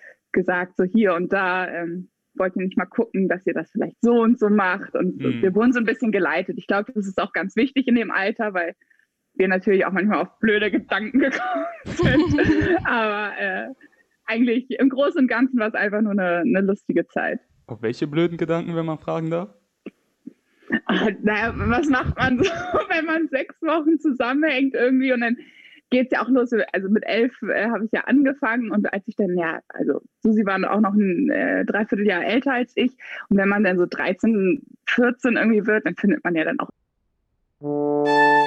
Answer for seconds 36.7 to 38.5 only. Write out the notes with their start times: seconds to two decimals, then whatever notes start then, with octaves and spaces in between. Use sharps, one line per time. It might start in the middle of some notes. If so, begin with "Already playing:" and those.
37.63 D3
38.06 A5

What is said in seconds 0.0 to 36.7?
gesagt, so hier und da ähm, wollt ihr nicht mal gucken, dass ihr das vielleicht so und so macht. Und mhm. wir wurden so ein bisschen geleitet. Ich glaube, das ist auch ganz wichtig in dem Alter, weil wir natürlich auch manchmal auf blöde Gedanken gekommen sind. Aber äh, eigentlich im Großen und Ganzen war es einfach nur eine, eine lustige Zeit. Auf welche blöden Gedanken, wenn man fragen darf? Ach, naja, was macht man so, wenn man sechs Wochen zusammenhängt irgendwie und dann geht es ja auch los. Also mit elf äh, habe ich ja angefangen und als ich dann, ja, also Susi war auch noch ein äh, Dreivierteljahr älter als ich und wenn man dann so 13, 14 irgendwie wird, dann findet man ja dann auch